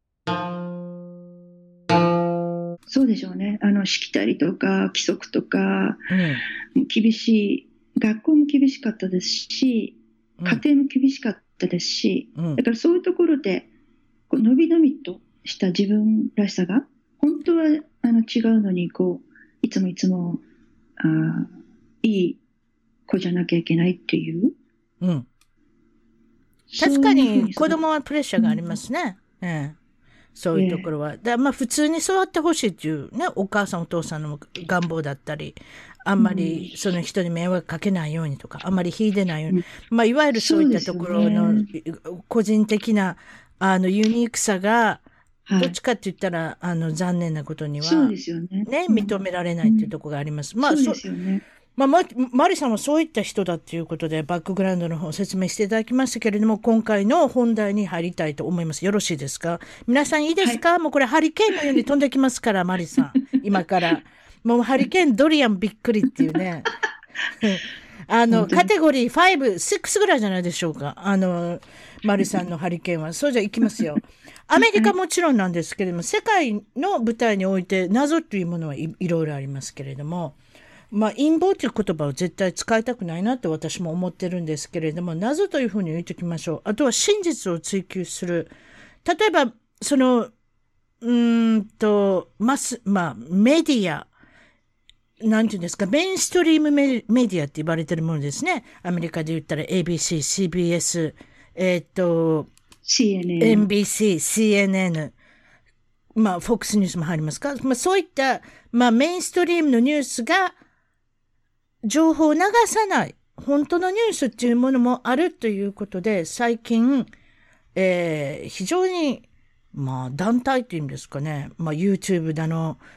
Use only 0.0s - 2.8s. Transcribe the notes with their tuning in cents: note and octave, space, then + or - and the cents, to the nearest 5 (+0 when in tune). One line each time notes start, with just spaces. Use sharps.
F3 +10
F3 -25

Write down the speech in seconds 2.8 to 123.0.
そうでしょうね。あの、しきたりとか、規則とか、うん、厳しい学校も厳しかったですし、家庭も厳しかったですし、うん、だからそういうところで、こうのびのびとした自分らしさが、本当はあの違うのに、こう、いつもいつも、あいい子じゃなきゃいけないっていう。うん。確かに子供はプレッシャーがありますね。うん、ええそういうところは。だまあ普通に育ってほしいっていうね、お母さんお父さんの願望だったり、あんまりその人に迷惑かけないようにとか、あんまり引いてないように。まあいわゆるそういったところの個人的な、あのユニークさが、どっちかって言ったら、あの残念なことには。ね、認められないっていうところがあります。まあそうですよね。まあ、ま、マリさんはそういった人だっていうことで、バックグラウンドの方を説明していただきましたけれども、今回の本題に入りたいと思います。よろしいですか？皆さんいいですか、はい、もうこれハリケーンのように飛んできますから、マリさん。今から。もうハリケーンドリアンびっくりっていうね。あの、カテゴリー5、6ぐらいじゃないでしょうか？あの、マリさんのハリケーンは。そうじゃいきますよ。アメリカもちろんなんですけれども、世界の舞台において謎というものはいいろいろありますけれども、まあ、陰謀という言葉を絶対使いたくないなって私も思ってるんですけれども、謎というふうに言っておきましょう。あとは真実を追求する。例えば、その、うんと、マス、まあ、メディア、なんていうんですか、メインストリームメディアって言われてるものですね。アメリカで言ったら ABC、CBS、えっ、ー、と、CNN、NBC、CNN、まあ、FOX ニュースも入りますか。まあ、そういった、まあ、メインストリームのニュースが、情報を流さない、本当のニュースっていうものもあるということで、最近、えー、非常に、まあ、団体っていうんですかね、まあ、YouTube だの、